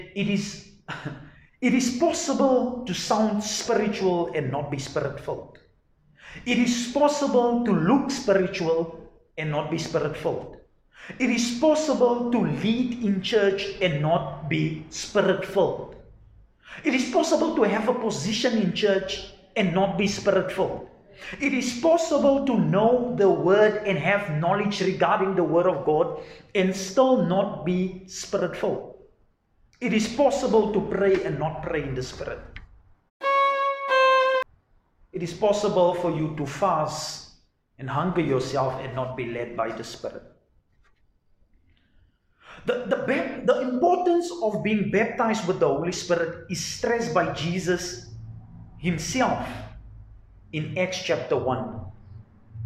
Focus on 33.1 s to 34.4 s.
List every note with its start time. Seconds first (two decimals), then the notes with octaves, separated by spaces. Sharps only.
33.22 C#5
33.89 C5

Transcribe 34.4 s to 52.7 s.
It is possible for you to fast and hunger yourself and not be led by the spirit. The, the, the importance of being baptized with the Holy Spirit is stressed by Jesus himself in Acts chapter 1